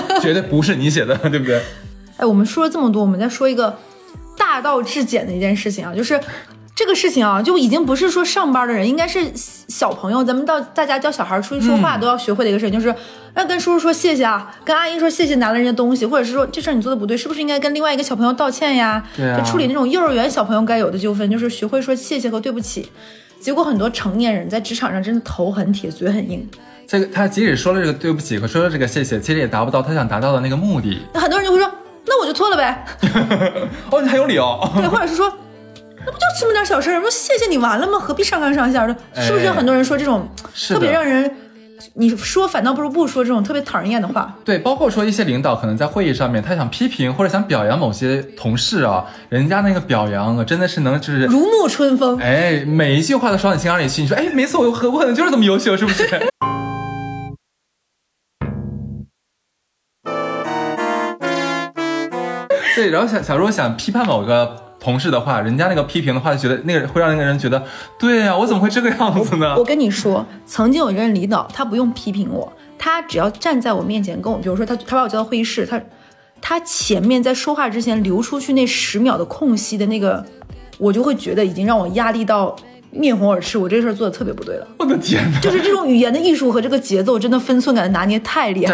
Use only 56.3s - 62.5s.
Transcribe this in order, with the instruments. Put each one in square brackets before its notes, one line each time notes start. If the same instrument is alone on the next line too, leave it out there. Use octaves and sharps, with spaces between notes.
[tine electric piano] A1 C#3 [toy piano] G4 C6 [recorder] G5
[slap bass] C#2 G2 A#2
[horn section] A#2 E3 C4 A4 D5
A#2 D#3 D#4 E4 F#5 A#5
A3 A#3 D#4 F4
E3 C#4 F4
D3 E4
F3 B3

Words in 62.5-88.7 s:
对，然后想想如果想批判某个同事的话，人家那个批评的话，就觉得那个会让那个人觉得，对呀，我怎么会这个样子呢？我 跟你说，曾经有一任领导，他不用批评我，他只要站在我面前跟我，比如说他他把我叫到会议室，他。他前面在说话之前留出去那十秒的空隙的那个，我就会觉得已经让我压力到。面红耳赤，我这事儿做的特别不对了。我的天哪！就是这种语言的艺术和这个节奏，真的分寸感拿捏太厉害。